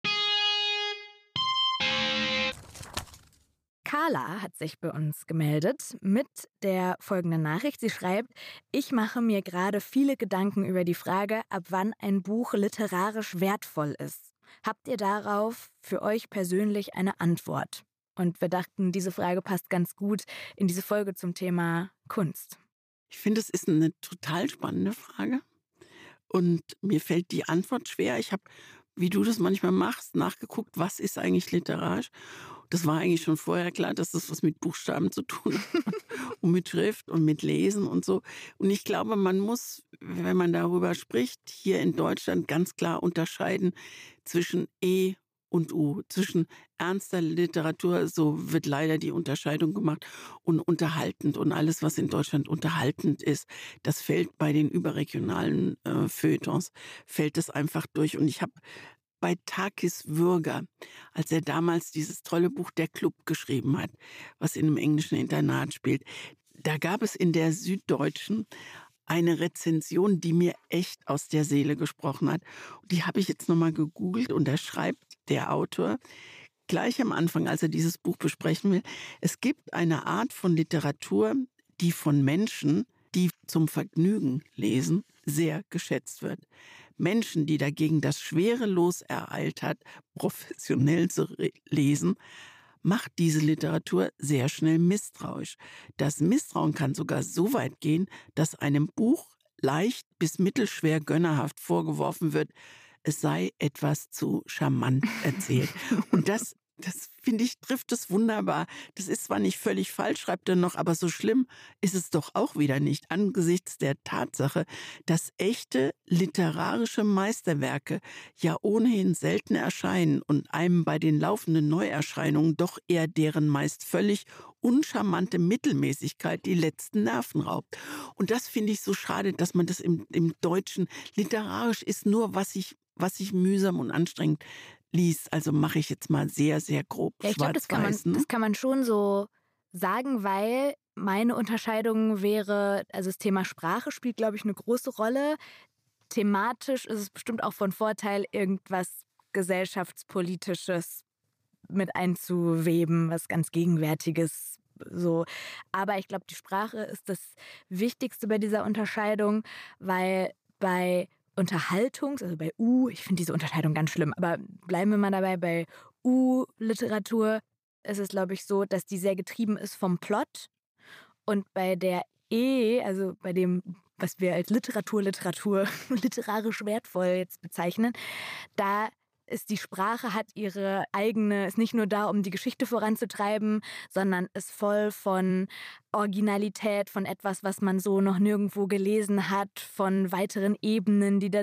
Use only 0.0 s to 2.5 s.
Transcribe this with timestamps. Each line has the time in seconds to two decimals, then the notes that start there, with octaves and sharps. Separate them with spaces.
0.05 G#4
1.36 C6
1.81 C5 G#5